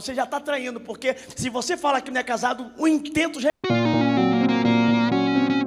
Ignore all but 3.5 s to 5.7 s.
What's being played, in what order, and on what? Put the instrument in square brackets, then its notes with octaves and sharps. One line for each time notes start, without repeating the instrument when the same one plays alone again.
[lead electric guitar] F#4
[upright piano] A#2 [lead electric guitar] F4
[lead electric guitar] D#4
[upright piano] A#2
[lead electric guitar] C#4
[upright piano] F#3 [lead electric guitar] C4
[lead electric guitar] A#3
[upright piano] C4
[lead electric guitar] A#3
[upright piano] A#2 [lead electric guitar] A#3
[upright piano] A#2
[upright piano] F#3 [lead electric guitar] C#4
[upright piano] C4
[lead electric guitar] C#4